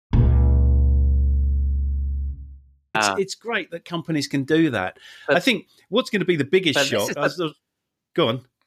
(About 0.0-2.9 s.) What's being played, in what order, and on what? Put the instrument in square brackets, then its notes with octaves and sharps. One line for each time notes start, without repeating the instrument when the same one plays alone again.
[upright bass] C#2 A#2